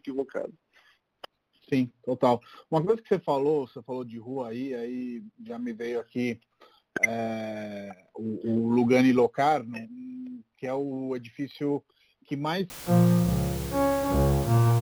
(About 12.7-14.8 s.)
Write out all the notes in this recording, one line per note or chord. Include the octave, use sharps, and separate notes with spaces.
A#2 F3
C#2
C#4
C#2
A#2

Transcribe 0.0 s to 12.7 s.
equivocada. Sim, total. Uma coisa que você falou, você falou de rua aí, aí já me veio aqui é, o, o Lugani Locarno, que é o edifício que mais